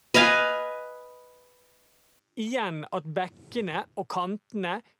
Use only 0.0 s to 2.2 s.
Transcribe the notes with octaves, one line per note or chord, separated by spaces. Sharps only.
B4 D#5 F5 G#5